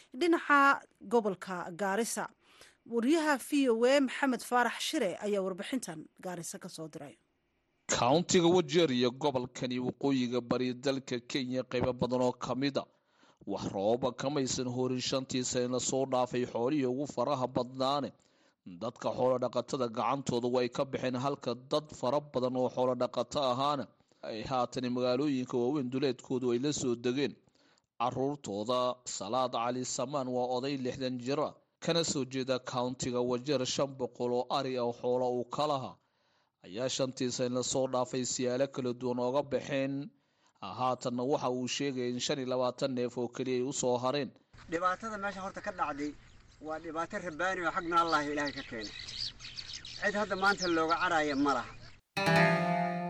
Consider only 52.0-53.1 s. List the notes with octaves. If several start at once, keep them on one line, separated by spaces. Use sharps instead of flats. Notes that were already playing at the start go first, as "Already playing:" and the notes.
G3
E3
F3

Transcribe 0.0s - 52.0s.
dhinaca gobolka gaarisa wariyaha v o a maxamed faarax shire ayaa warbixintan gaarisa ka soo diray. Kauntiga wajeer iyo gobolkani waqooyiga bari dalka kenya qaybo badan oo ka mid a. Wax rooba kamaysan horin shantii sanena soo dhaafay xoolihii ugu faraha badnaane dadka xoolo dhaqatada gacantooda way ka baxeen halka dad fara badan oo xoolo dhaqato ahaana ay haatan magaalooyinka waaweyn duleedkoodu ay la soo degeen. Caruurtooda salaad cali samaan waa oday lixdan jira kana soo jeeda kauntiga wajeer shan boqol oo ari ah xoolo uu ka lahaa. Ayaa shantii sanna soo dhaafay siyaalo kala duwan ooga baxeen haatanna waxa uu sheegaya in shan iyo labaatan neef oo keliya ay u soo hareen. Dhibaatada meesha horta ka dhacday waa dhibaato rabbaani oo xag min allahi ilaahay ka keenay. Cid hadda maanta looga caraya ma laha.